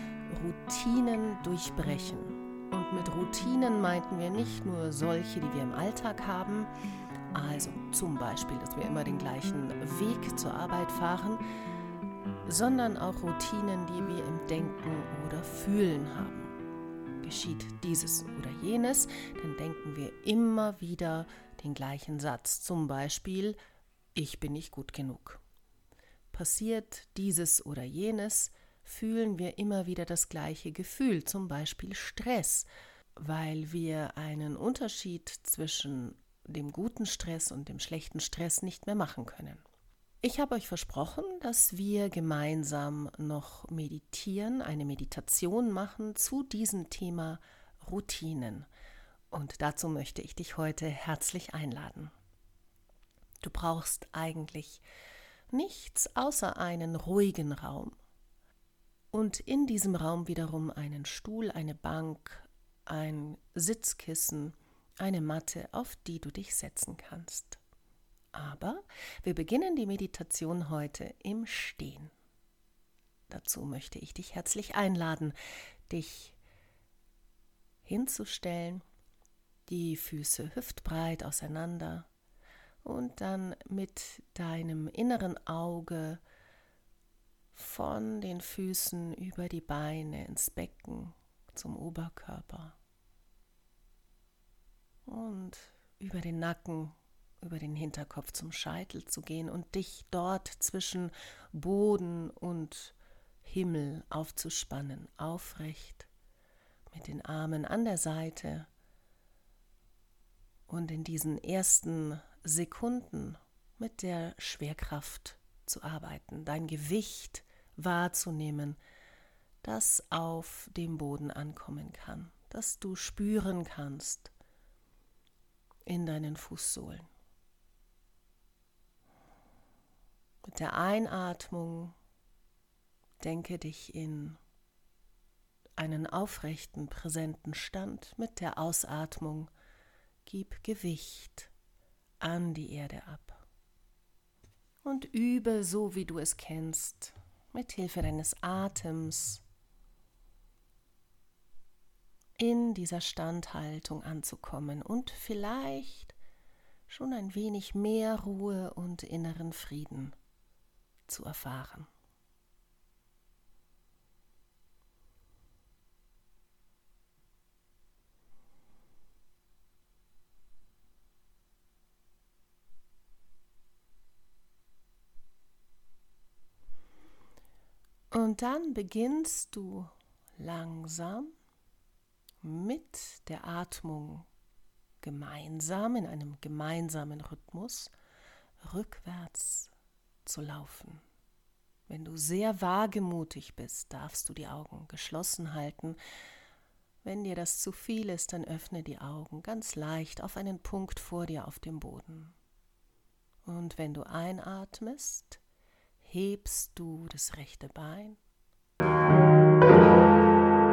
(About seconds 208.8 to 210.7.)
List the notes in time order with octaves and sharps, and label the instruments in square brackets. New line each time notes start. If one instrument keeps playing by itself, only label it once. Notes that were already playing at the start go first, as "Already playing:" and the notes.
Already playing: [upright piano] D#2 D#3 F#3 A#4
D#2 D#3 F#3
B4
F2 F3 G#3 A#4